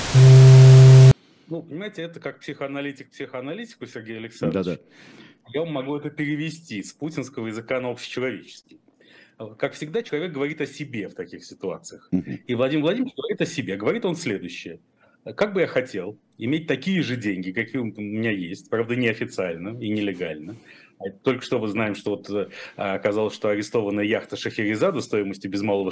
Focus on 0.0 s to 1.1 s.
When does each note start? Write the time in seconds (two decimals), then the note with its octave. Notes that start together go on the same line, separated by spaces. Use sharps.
0.14 C3